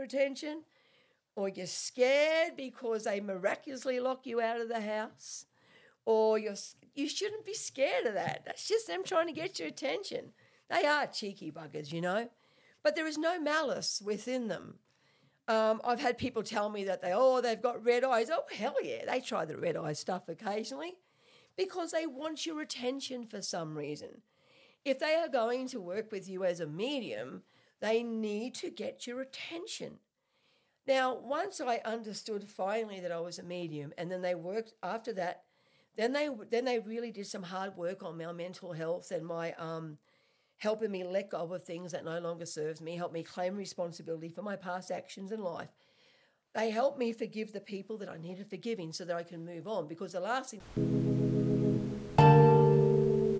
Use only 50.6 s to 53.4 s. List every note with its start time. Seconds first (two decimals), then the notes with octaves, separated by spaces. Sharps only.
50.77 C3 E3 G#3
52.18 D3 G3 A3 A#3 A5